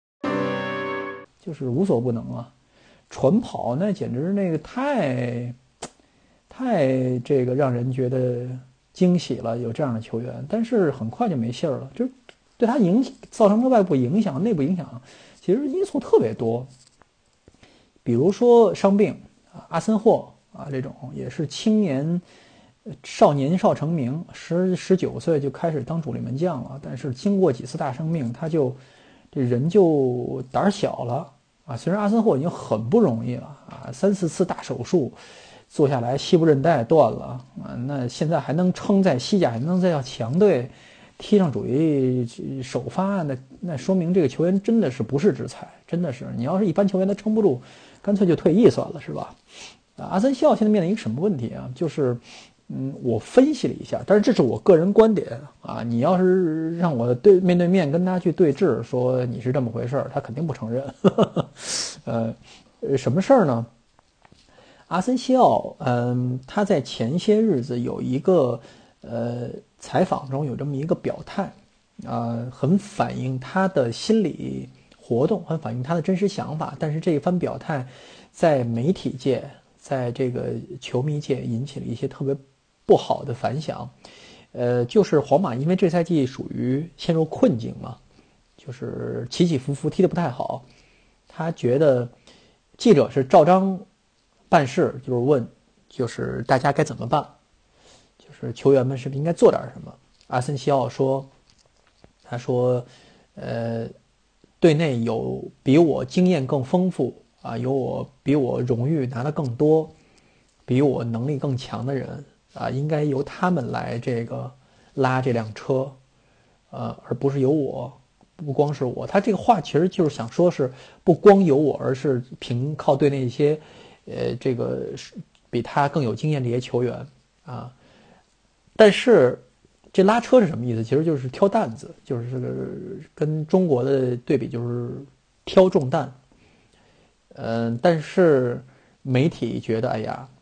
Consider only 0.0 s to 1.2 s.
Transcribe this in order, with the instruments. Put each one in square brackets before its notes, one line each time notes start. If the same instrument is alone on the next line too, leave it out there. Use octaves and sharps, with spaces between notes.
[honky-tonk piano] G2 C3 [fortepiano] B3 C4 D4 [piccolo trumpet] C#5